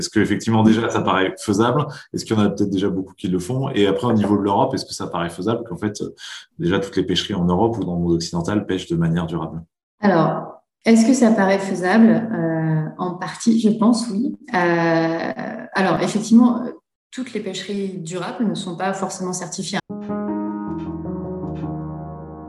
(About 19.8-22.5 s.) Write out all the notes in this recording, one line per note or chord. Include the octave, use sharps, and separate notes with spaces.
G#3
G#3
D#4
D#4
E2
E2
F#3
F#3
D#2
D#2